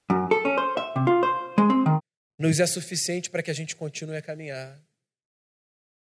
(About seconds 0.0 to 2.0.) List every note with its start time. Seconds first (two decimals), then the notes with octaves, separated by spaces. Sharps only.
0.10 F#2
0.31 A4
0.45 C#4
0.58 C5
0.77 E5
0.96 C3
1.07 F4
1.23 C5
1.58 G#3
1.70 C4
1.86 D#3